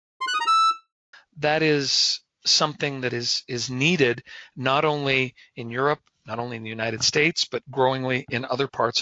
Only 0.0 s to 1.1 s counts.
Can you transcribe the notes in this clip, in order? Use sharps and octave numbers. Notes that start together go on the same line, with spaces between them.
C6
F#6
D#6
A#5
E6